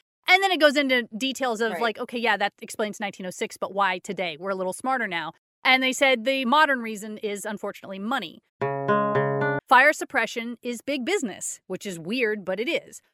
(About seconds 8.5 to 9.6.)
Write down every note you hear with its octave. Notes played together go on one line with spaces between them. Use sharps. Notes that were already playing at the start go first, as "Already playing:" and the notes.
C#3
G#3
C#3
D4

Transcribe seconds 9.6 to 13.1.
Fire suppression is big business, which is weird, but it is.